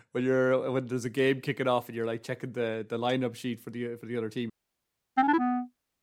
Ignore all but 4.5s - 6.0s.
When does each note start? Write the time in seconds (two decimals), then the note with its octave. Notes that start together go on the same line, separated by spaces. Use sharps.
5.17 C4
5.22 C#4
5.28 D4
5.33 E4
5.38 B3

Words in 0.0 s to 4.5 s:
when you're when there's a game kicking off and you're like checking the the lineup sheet for the for the other team.